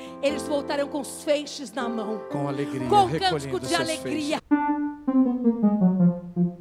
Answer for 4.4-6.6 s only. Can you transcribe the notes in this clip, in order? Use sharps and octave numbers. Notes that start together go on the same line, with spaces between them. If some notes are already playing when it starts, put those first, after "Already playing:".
D4
C4
B3
A#3
G#3
F#3
F3
F3